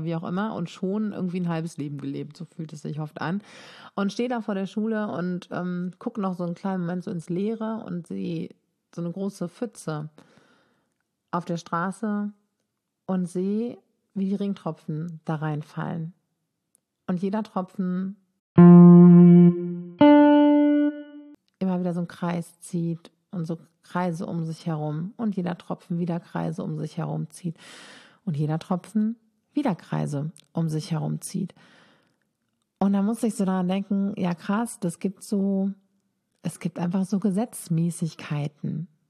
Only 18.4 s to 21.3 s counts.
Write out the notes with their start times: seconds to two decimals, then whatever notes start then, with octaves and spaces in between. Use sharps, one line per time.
18.58 F3
20.01 D4